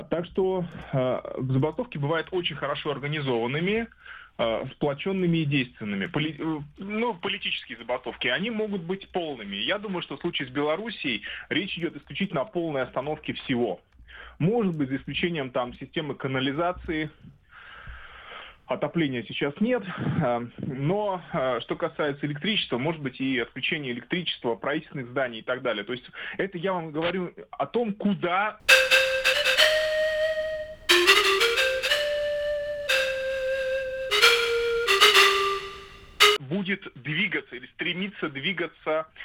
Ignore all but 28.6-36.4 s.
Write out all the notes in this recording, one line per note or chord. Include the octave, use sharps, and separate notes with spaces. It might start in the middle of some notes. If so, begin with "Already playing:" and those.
C5
C5
C5
D5
C5
D#5
F4
G4
G#4
G4
A#4
C5
C5
D5
C5
G#4
A#4
G4
G#4
G4
G#4